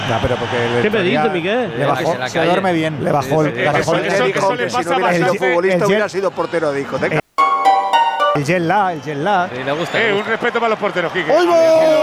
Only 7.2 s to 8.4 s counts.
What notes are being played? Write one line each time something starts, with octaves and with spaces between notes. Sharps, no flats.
C#3 G3 A#3 C#6
G5 B5
F#5 A#5
D5 F#5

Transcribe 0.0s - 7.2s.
No, pero porque ¿Qué me Miguel? Le bajó, se duerme bien. Le bajó el Eso le pasa bastante. futbolista hubiera sido portero de discoteca.